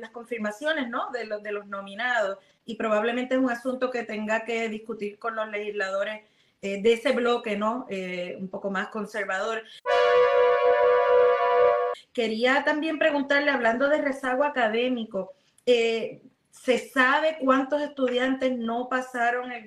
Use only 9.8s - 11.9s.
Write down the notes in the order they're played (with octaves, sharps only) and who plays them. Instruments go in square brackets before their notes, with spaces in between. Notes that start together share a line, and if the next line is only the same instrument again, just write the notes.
[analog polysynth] B4 C#5 D5 F5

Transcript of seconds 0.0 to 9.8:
las confirmaciones ¿no? de, los, de los nominados y probablemente es un asunto que tenga que discutir con los legisladores eh, de ese bloque, ¿no? Eh, un poco más conservador.